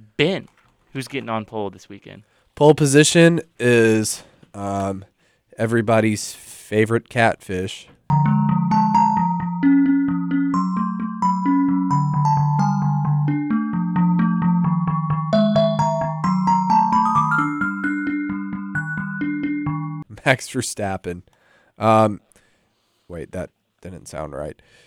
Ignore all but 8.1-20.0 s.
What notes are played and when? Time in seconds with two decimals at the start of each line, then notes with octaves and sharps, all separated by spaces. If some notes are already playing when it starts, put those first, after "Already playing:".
Already playing: D3 F3 A#5
8.26 G#3
8.49 F3
8.71 G#3 A5
8.94 G#3 A#5
9.17 F3
9.40 F3
9.63 C#4
9.86 C#4
10.08 F3
10.31 C#4
10.54 F#3 C6
10.77 A3
11.00 A3
11.22 F#3 B5
11.46 C#4
11.68 F#3
11.91 D3 B5
12.14 D3
12.25 A5
12.37 D3
12.59 G3 G#5
12.82 D3
13.05 D3
13.28 D4
13.50 A3
13.73 F3
13.96 F3
14.19 A3
14.42 F3
14.64 D#3
14.87 D#3
15.10 D#3
15.33 G#3 E5
15.55 D#3 E5
15.79 D#3 A#5
16.01 D#3
16.24 F#3 C6
16.47 F#3 A#5
16.70 A3 A5
16.92 A3 B5
17.05 D#6
17.15 D#3 D6
17.31 F6
17.38 D4 E6
17.61 G3 F6
17.84 D4 F#6
18.07 D4
18.30 G3
18.53 G3
18.75 D#3 F#6
18.97 G3
19.21 D4
19.43 D4
19.66 D#3